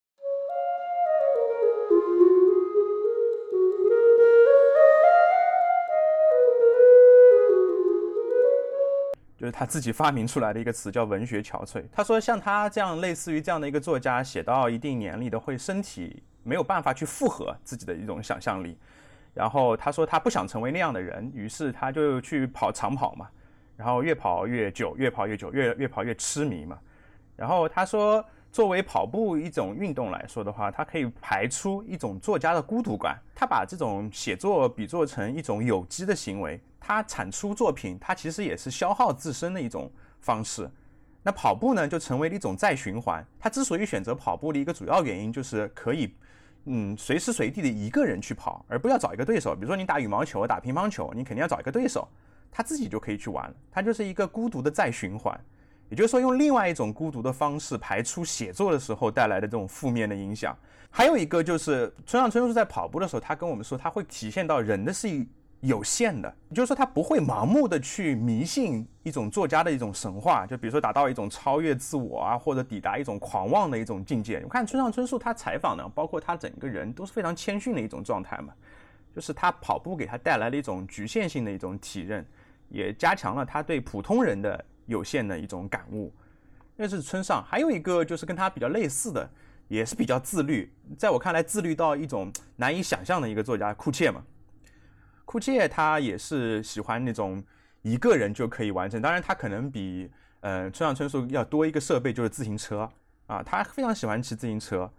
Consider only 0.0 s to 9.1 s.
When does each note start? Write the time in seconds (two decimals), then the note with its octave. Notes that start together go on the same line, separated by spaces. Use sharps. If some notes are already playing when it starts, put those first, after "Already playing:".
0.21 C#5
0.49 F5
0.78 F5
1.06 D#5
1.20 C#5
1.35 A#4
1.49 A#4
1.63 G#4
1.91 F4
2.20 F#4
2.48 G#4
2.77 G#4
3.05 A#4
3.33 G#4
3.52 F#4
3.72 G#4
3.84 G#4
3.90 A#4
4.18 A#4
4.47 C#5
4.76 D#5
5.04 F5
5.32 F#5
5.61 F5
5.90 D#5
6.17 D#5
6.32 B4
6.46 A#4
6.60 A#4
6.74 B4
7.32 G#4
7.50 F#4
7.69 F4
7.88 G#4
8.03 G#4
8.17 A#4
8.30 B4
8.44 C#5
8.72 C#5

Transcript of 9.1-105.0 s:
就是他自己发明出来的一个词，叫文学憔悴。他说，像他这样类似于这样的一个作家，写到一定年龄的，会身体没有办法去负荷自己的一种想象力。然后他说，他不想成为那样的人，于是他就去跑长跑嘛。然后越跑越久，越跑越久，越越跑越痴迷嘛。然后他说，作为跑步一种运动来说的话，它可以排出一种作家的孤独感。他把这种写作比作成一种有机的行为，他产出作品，他其实也是消耗自身的一种方式。那跑步呢，就成为了一种再循环。他之所以选择跑步的一个主要原因，就是可以，嗯，随时随地的一个人去跑，而不要找一个对手。比如说你打羽毛球、打乒乓球，你肯定要找一个对手。他自己就可以去玩，他就是一个孤独的再循环，也就是说，用另外一种孤独的方式排出写作的时候带来的这种负面的影响。还有一个就是村上春树在跑步的时候，他跟我们说，他会体现到人的是一有限的，也就是说，他不会盲目的去迷信一种作家的一种神话，就比如说达到一种超越自我啊，或者抵达一种狂妄的一种境界。我看村上春树他采访呢，包括他整个人都是非常谦逊的一种状态嘛，就是他跑步给他带来了一种局限性的一种体认。也加强了他对普通人的有限的一种感悟。那是村上，还有一个就是跟他比较类似的，也是比较自律，在我看来自律到一种难以想象的一个作家库切嘛。库切他也是喜欢那种一个人就可以完成，当然他可能比呃村上春树要多一个设备，就是自行车。啊，他非常喜欢骑自行车。